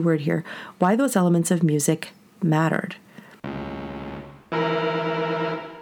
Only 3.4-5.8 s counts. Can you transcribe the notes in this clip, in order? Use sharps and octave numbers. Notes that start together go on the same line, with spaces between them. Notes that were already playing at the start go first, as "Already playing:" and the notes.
C#2
E3 E4 A#4